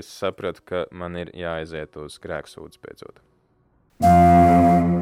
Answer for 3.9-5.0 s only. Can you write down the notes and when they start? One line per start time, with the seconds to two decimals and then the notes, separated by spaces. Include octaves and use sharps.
4.03 F2 F5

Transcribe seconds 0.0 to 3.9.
es sapratu, ka man ir jāaiziet uz grēksūdzi beidzot.